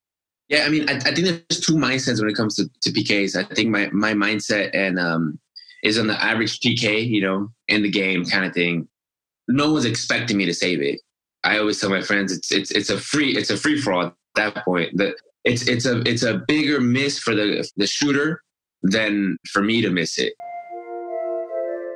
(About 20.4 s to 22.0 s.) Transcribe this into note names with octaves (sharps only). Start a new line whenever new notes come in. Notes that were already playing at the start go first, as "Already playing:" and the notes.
Already playing: F5
F4 A#4
F4 A#4 E5
F4 A4 C5 E5
D5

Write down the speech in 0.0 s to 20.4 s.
Yeah, I mean, I, I, think there's two mindsets when it comes to, to PKs. I think my, my mindset and um, is on the average PK, you know, in the game kind of thing. No one's expecting me to save it. I always tell my friends it's it's it's a free it's a free for all at that point. That it's it's a it's a bigger miss for the the shooter than for me to miss it.